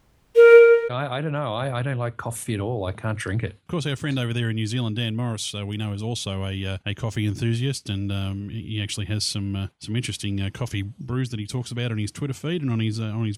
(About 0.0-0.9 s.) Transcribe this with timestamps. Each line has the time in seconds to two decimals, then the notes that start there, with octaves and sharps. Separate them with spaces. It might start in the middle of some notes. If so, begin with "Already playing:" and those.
0.36 A#4